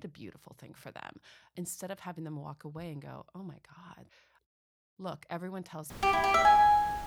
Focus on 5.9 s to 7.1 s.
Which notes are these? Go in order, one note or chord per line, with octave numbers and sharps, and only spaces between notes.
G4
E4
G4
E5
G#5